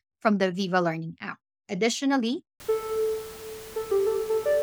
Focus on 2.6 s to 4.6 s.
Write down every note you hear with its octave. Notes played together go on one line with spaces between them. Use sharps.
A4
A4
G4
A4
A4
D5